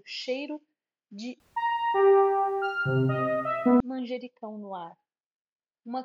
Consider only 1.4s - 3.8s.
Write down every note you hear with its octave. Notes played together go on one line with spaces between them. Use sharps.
A#5
G4
F6
C3
D#5
E5
B3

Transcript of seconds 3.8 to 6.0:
manjericão no ar. Uma